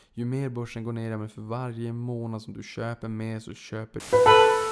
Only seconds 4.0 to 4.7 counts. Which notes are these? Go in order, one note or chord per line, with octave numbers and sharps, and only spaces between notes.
B4
A4 B4